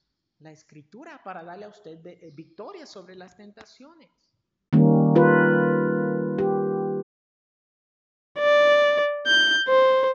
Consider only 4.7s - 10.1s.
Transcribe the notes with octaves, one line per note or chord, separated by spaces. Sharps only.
D#3 G3 A#3 C#4
F4 B4
G4
D5
G6
C5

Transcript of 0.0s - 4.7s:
la escritura para darle a usted eh, victoria sobre las tentaciones.